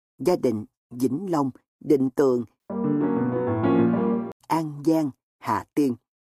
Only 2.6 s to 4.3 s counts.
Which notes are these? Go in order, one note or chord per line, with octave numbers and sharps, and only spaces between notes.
G3 A#3
D3
F#3 A#3 C#4
B2
F#3 B3
A2
F3 A#3 C#4
A#2
G3 A#3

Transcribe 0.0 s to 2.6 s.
gia đình, Vĩnh Long, Định Tường,